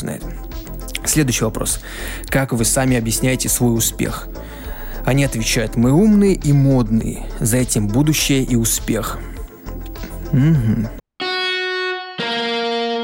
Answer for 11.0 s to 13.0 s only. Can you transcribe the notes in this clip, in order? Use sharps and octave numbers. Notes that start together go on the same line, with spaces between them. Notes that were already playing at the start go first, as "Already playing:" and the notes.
F#4
A#3 A#4